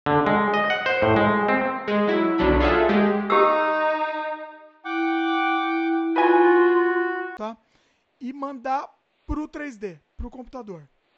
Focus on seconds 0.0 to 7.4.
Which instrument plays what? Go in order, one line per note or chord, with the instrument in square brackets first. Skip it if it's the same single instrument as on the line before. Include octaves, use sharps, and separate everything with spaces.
[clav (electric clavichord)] D3
G#3
D#5
F#5
C5
A2
G#3
C4
[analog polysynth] G#3
F#3 E4
B1 D3 F#3 D4 B5
F4 G#4 A4 E5 F#5
G#3 G4
[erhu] D#4 [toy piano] G4 E6
[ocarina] E4 [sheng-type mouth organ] F#5 G5 D6
[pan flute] F4 [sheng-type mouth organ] F#4 [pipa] B4 G#5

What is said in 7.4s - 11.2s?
tá? E mandar pro 3D, pro computador.